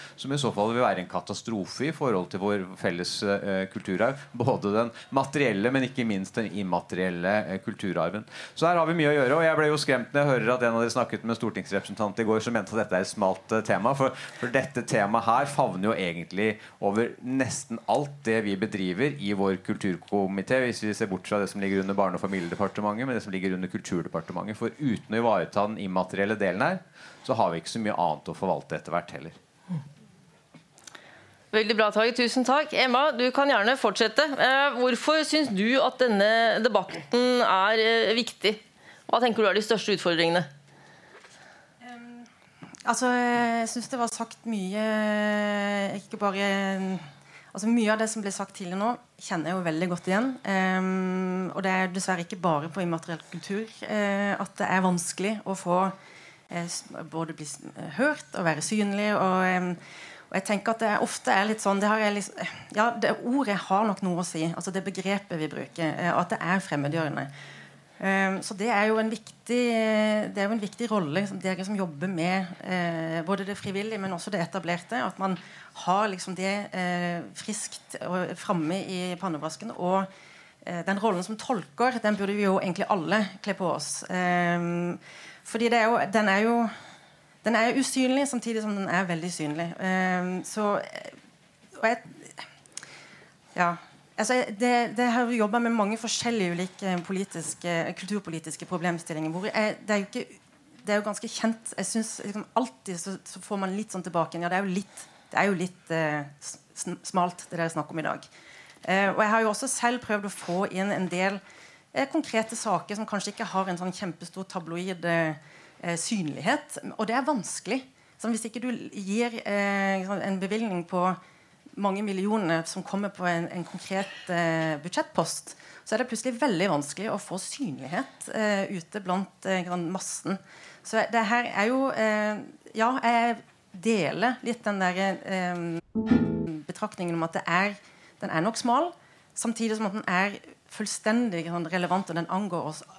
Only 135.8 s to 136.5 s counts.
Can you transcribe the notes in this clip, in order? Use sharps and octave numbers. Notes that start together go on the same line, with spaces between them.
A3
E2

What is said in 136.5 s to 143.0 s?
betraktningen om at er, den er nok smal, samtidig som at den er fullstendig sånn, relevant, og den angår oss